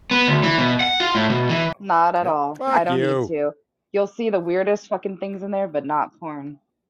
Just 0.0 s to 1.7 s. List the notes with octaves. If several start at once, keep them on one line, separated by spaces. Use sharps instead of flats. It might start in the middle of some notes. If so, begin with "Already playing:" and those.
B3
D2
E3
B2
F#5
F4
A2
B2
E3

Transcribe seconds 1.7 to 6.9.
Not at Yep. all. Fuck I don't you. need to. You'll see the weirdest fucking things in there, but not porn.